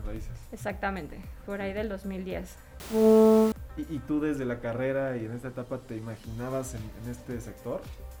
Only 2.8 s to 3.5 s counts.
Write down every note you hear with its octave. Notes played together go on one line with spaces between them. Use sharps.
A3